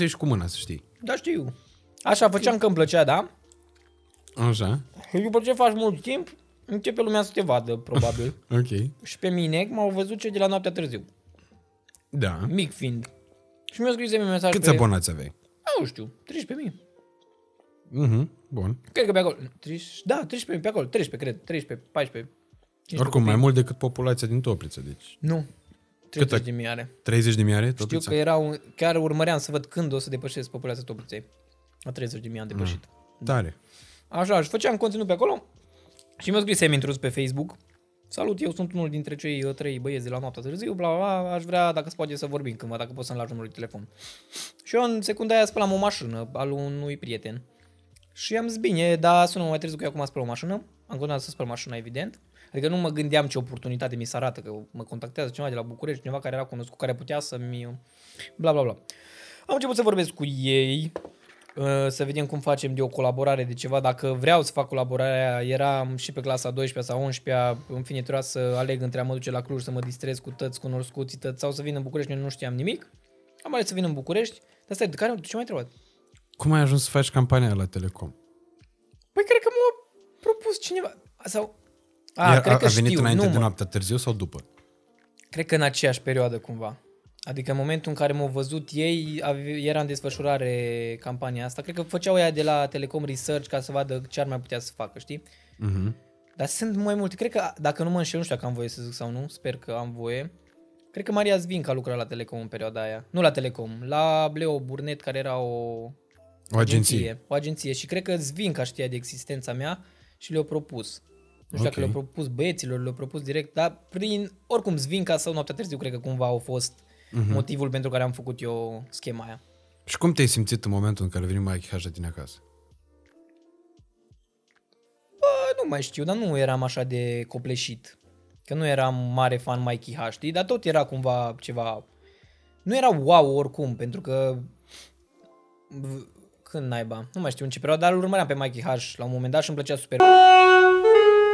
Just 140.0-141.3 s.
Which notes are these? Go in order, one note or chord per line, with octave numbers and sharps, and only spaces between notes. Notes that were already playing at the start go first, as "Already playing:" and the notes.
Already playing: F#4
A4
G#4